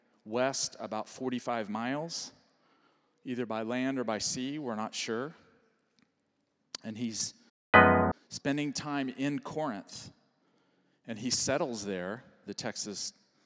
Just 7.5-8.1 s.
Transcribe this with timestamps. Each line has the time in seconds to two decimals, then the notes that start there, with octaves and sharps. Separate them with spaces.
7.74 F#2 F3 G#3 B3 B4 D#5